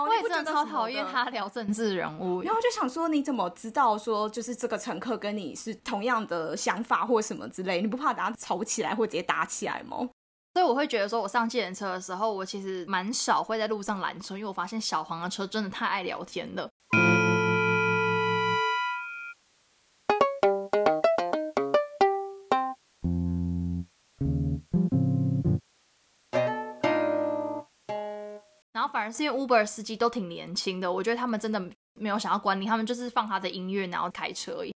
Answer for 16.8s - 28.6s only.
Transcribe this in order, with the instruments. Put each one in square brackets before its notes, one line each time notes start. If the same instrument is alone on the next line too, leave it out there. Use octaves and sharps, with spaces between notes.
[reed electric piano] A2 F3 [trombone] A4 [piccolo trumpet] B5 [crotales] F6 D7 D#7
[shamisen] G#4
C#5
G3
G#3
D#3
E5
F3
D#4
C#3
D5
G4
C4
[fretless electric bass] F2
D#2 C#3
F3 G3
A2 C#3 F3 C4
F#2 A#2 D3 F3
[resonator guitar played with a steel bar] B2 C5 D5 D#5 G5
A4
A2 D4 D#4 F4 D#5
G#3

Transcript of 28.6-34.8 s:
然后反而是因为 Uber 司机都挺年轻的，我觉得他们真的 没有想要管你，他们就是放他的音乐然后开车。